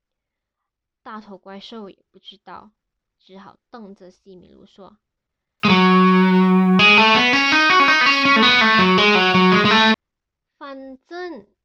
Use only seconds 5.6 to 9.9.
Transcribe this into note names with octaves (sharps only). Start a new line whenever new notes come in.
G#3
F#3
G#3
A3
B3
C#4
D#4
F#4
C#4
D#4
B3
C#4
C#4
A3
B3
A3
F#3
G#3
F#3
F#3
G#3
G#3
A3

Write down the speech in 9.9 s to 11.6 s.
：“反正